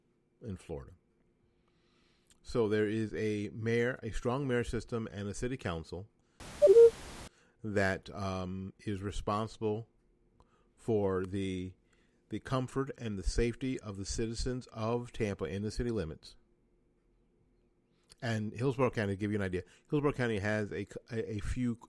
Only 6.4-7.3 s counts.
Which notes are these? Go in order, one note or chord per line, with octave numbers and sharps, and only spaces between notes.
D5
G4
A#4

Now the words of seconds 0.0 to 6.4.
in Florida. So there is a mayor, a strong mayor system, and a city council